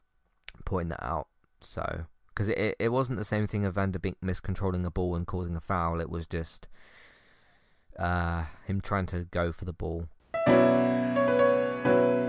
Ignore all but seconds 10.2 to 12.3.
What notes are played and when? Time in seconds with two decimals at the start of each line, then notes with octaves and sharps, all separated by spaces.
10.34 E5
10.46 B2 F#3 C#4 E4 D5
11.16 C#5
11.28 B4
11.39 C#5
11.85 B2 F#3 C#4 E4 B4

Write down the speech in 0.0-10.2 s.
point that out. So because it, it wasn't the same thing of Van der Beek miscontrolling a ball and causing a foul. It was just uh, him trying to go for the ball.